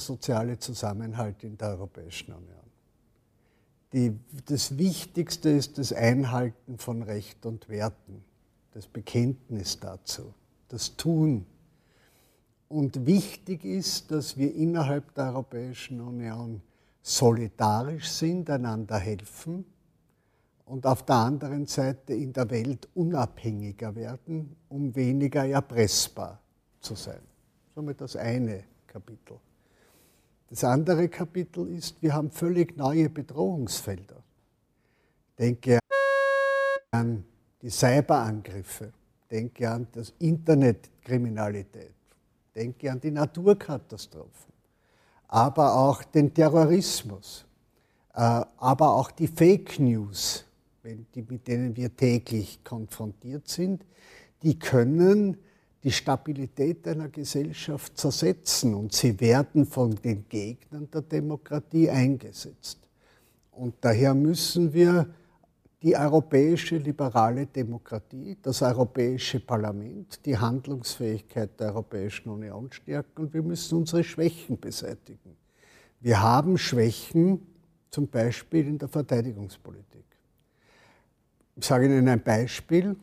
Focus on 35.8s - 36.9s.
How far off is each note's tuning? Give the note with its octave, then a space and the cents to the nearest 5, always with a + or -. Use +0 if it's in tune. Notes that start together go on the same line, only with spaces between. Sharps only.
C#5 -20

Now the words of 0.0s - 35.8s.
soziale Zusammenhalt in der Europäischen Union. Die, das Wichtigste ist das Einhalten von Recht und Werten, das Bekenntnis dazu, das Tun. Und wichtig ist, dass wir innerhalb der Europäischen Union solidarisch sind, einander helfen und auf der anderen Seite in der Welt unabhängiger werden, um weniger erpressbar zu sein. Somit das eine Kapitel. Das andere Kapitel ist, wir haben völlig neue Bedrohungsfelder. Denke